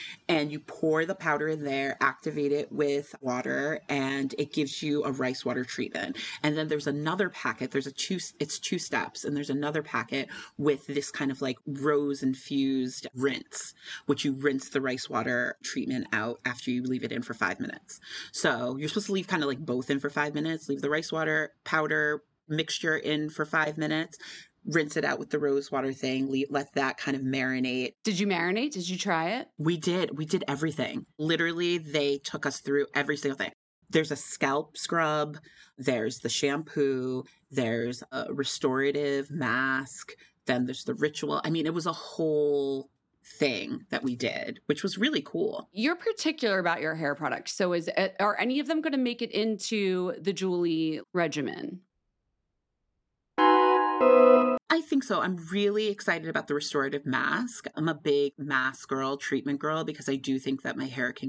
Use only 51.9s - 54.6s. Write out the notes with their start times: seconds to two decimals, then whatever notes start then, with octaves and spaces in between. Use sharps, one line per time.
53.38 D#4 F#4 B4 G#5 A#5 C6
54.01 B3 B4 C5 E5 D#6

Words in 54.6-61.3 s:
I think so. I'm really excited about the restorative mask. I'm a big mask girl, treatment girl, because I do think that my hair can